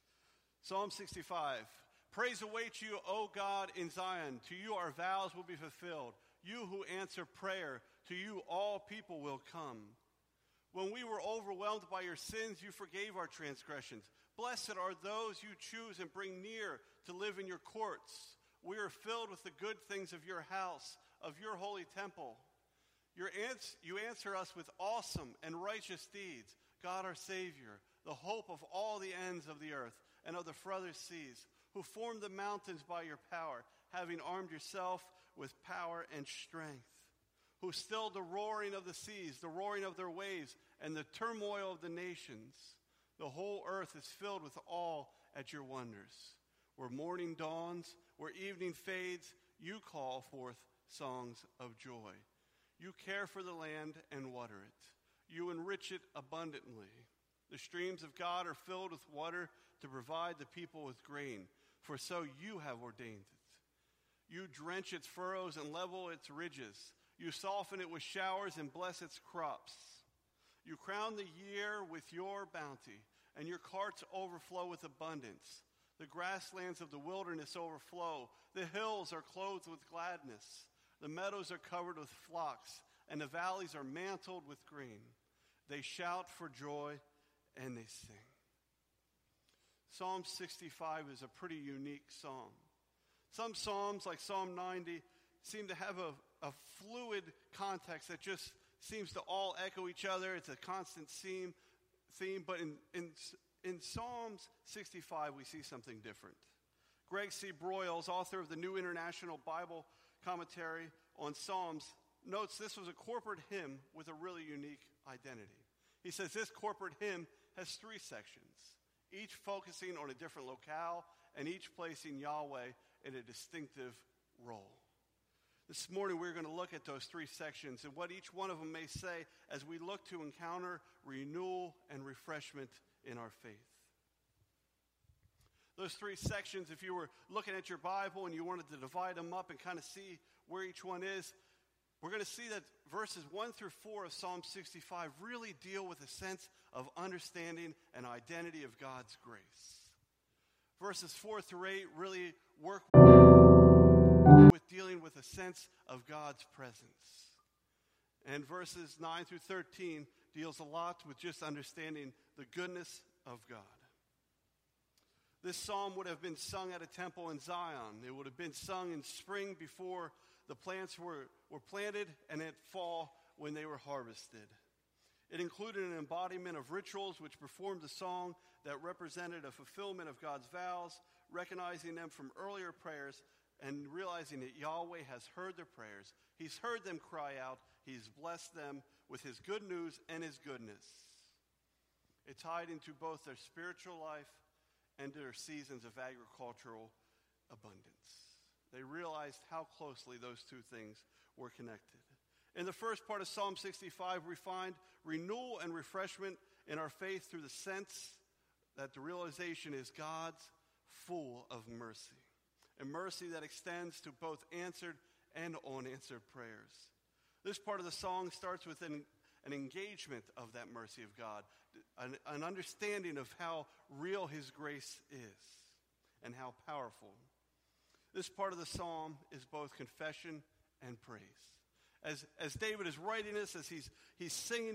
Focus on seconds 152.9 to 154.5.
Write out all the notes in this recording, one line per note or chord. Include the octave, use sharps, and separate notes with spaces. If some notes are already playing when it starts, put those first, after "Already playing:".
E2 C3 F#3 D5
D3 G3 F#5